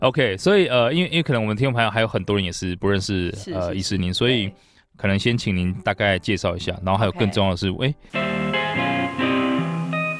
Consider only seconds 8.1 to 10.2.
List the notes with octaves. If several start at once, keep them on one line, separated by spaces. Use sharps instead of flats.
D#2 G3 C5 E5
G#4 C5 G#5
F#2 B2 C#4 F4
C4 E4 G4 A4 D5 D#5
E3
D#5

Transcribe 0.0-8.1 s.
OK，所以呃，因为因为可能我们听众朋友还有很多人也是不认识呃医师您，所以。可能先请您大概介绍一下，然后还有更重要的是，哎、